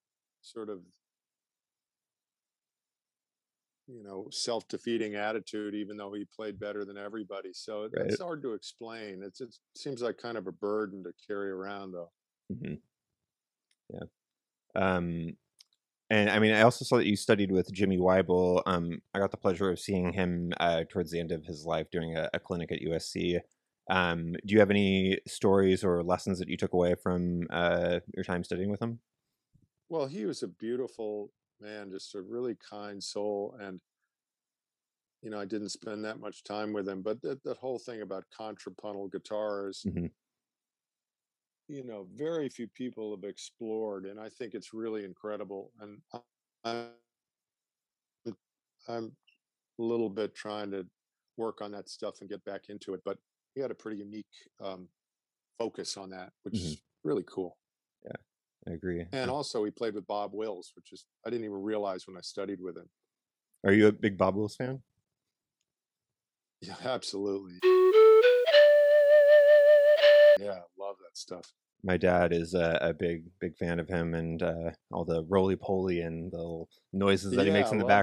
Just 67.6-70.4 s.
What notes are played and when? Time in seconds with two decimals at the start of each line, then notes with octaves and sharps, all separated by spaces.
67.63 F#4
67.93 A4
68.22 B4
68.46 E5
68.52 D5
69.97 E5
70.01 D5